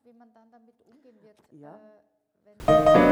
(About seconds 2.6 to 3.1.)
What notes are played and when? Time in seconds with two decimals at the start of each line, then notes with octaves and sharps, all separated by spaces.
2.68 D#3 D#5
2.86 D#5
2.94 F#3 B3 D4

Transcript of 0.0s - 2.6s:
wie man dann damit umgehen wird, Ja. äh, wenn